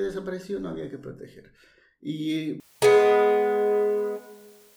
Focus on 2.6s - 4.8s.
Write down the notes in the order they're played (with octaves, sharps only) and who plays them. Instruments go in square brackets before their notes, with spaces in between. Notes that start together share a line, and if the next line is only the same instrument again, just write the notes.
[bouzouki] G#3 B3